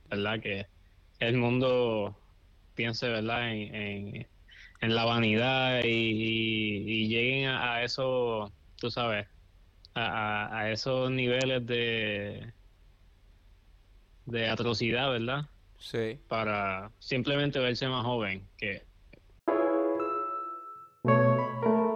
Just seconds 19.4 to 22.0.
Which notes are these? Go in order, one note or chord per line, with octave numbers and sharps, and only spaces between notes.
E4 F4 G#4 B4 C#5
E6
B2 A3 C#5
B5
A3 A#4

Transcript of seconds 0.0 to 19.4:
¿verdad? Que el mundo piense, ¿verdad? En, en, la vanidad y, lleguen a, eso, tú sabes, a, a, esos niveles de, de atrocidad, ¿verdad? Sí. Para simplemente verse más joven, que,